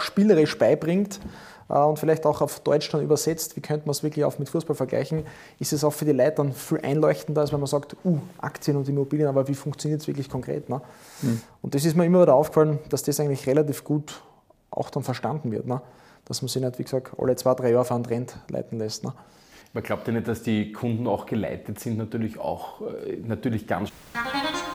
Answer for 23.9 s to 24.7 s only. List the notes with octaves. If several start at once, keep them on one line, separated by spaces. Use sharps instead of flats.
A#3
C4
C#4
D#4
F4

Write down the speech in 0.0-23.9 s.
spielerisch beibringt äh, und vielleicht auch auf Deutsch dann übersetzt, wie könnte man es wirklich auch mit Fußball vergleichen, ist es auch für die Leute dann viel einleuchtender, als wenn man sagt, uh, Aktien und Immobilien, aber wie funktioniert es wirklich konkret? Ne? Mhm. Und das ist mir immer wieder aufgefallen, dass das eigentlich relativ gut auch dann verstanden wird. Ne? Dass man sich nicht, wie gesagt, alle zwei, drei Jahre auf einen Trend leiten lässt. Ne? Man glaubt ja nicht, dass die Kunden auch geleitet sind, natürlich auch äh, natürlich ganz